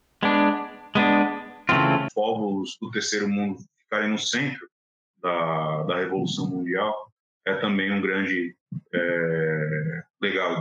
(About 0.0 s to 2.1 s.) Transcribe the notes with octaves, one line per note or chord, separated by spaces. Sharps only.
G#3 B3 D4
G#3 B3 D4
C#3 E3 A3 C4 F4